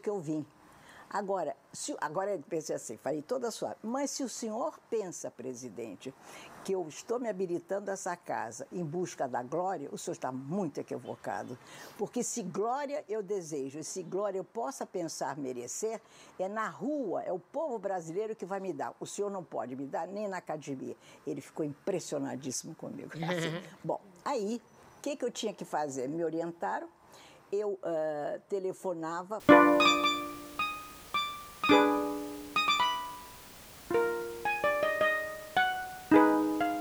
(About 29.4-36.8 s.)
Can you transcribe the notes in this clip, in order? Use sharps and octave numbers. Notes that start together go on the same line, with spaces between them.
D4 F4 B4 D5
D#6
D6
D6
D#6
D6
D#6
D4 G#4 B4 D6
D#6
D6
B5
F4 A#4
G#5
D5
D#5
D#5
F#5
D#4 G#4 B4
F5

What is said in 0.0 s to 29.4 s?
que eu vim. Agora, se, agora eu pensei assim, falei toda suave, mas se o senhor pensa, presidente, que eu estou me habilitando a essa casa em busca da glória, o senhor está muito equivocado. Porque se glória eu desejo e se glória eu possa pensar merecer, é na rua, é o povo brasileiro que vai me dar. O senhor não pode me dar nem na academia. Ele ficou impressionadíssimo comigo. Assim, bom, aí, o que, que eu tinha que fazer? Me orientaram eu uh, telefonava,